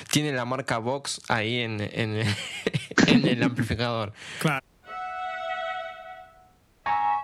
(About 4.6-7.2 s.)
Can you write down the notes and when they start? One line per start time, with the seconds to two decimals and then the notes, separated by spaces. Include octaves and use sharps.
4.84 E5 F#5
6.86 E5 G#5 A#5 C#6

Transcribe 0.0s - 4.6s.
tiene la marca Vox ahí en, en, en el amplificador. Claro.